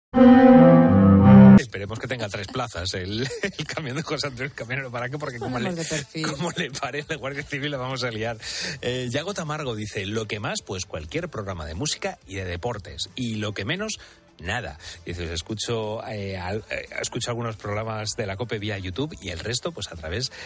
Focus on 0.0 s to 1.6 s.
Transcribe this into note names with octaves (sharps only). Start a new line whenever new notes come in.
B3 C4
E3
G2
C3 G3